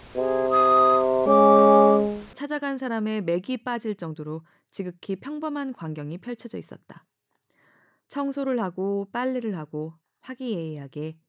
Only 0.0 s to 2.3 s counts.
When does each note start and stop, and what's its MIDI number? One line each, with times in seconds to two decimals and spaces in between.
0.16 1.25 48
0.16 0.46 68
0.50 0.97 87
1.27 2.25 56
1.27 2.03 61
1.27 1.94 86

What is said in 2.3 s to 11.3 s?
찾아간 사람의 맥이 빠질 정도로 지극히 평범한 광경이 펼쳐져 있었다. 청소를 하고 빨래를 하고 화기애애하게